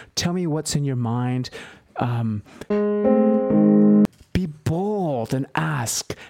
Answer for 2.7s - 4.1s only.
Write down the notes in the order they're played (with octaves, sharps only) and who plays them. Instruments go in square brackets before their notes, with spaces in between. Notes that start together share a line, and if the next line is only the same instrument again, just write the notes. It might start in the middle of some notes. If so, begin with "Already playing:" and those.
Already playing: [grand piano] G#3
[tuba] A3 [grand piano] C4
[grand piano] D#3 [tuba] G#3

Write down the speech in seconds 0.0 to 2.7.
tell me what's in your mind. Um,